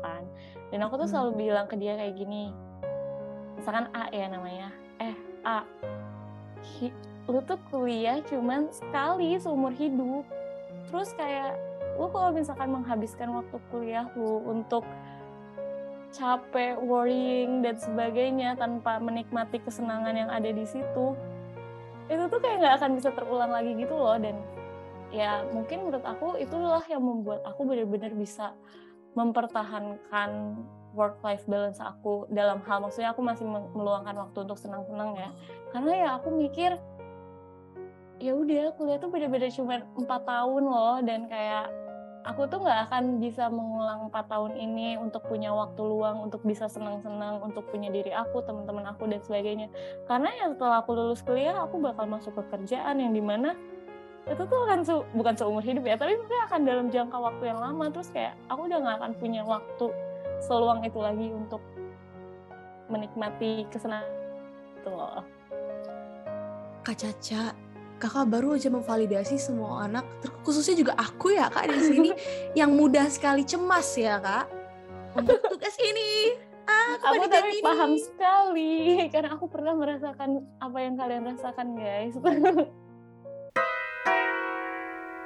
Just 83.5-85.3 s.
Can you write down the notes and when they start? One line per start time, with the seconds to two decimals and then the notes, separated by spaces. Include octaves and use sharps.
83.56 B4 C5 D#5 E5
84.05 E4 F#4 A#4